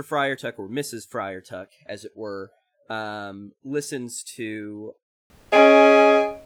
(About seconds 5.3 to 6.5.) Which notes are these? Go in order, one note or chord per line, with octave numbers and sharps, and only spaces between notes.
C#4 G#4 D#5 D7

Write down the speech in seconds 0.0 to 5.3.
Friar Tuck or Mrs. Friar Tuck, as it were, um, listens to